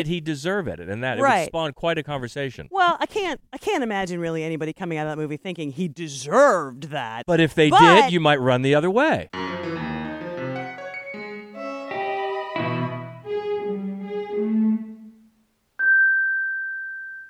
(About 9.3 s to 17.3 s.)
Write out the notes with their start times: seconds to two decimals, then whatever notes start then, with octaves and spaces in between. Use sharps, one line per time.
9.33 F#2
9.47 F3
9.63 E3
9.76 D#2
10.05 D#4
10.21 F3
10.37 C3
10.56 F#5
10.78 C#5
10.94 C#7
11.14 G#3
11.54 C#4 E5
11.91 G4 D#5 B5
12.56 B2 E3 E4
13.26 G#4
13.65 G3
14.04 G#4
14.36 A3
15.79 G6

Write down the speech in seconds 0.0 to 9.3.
Did he deserve it? And that it Right. spawn quite a conversation. Well, I can't I can't imagine really anybody coming out of that movie thinking he deserved that. But if they But- did, you might run the other way.